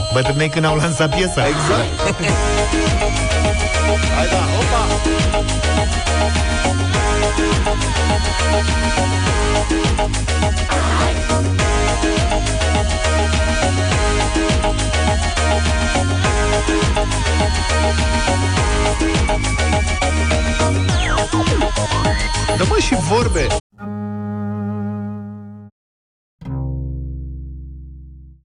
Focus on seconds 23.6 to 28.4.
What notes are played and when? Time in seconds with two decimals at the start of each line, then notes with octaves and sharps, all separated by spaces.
23.75 G#2 G#3
26.41 C2 D#3